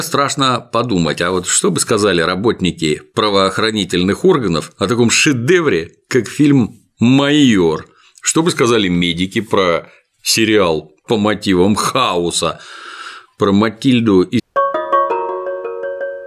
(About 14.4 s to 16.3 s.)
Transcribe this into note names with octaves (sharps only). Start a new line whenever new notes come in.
C#5 C#6
F4 D#5 D#6
F4 C#5 C#6
F#4 A#4 A#5
F#4
C#5
A#4
C#5
C#5